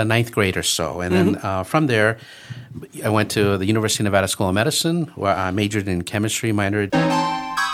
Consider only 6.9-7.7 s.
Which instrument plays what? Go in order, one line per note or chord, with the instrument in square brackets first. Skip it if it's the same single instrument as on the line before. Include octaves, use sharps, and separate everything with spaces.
[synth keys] E3 C4 D#4 C#5
G5 A5 C6
B5 C#6 D#6 E6 G6 G#6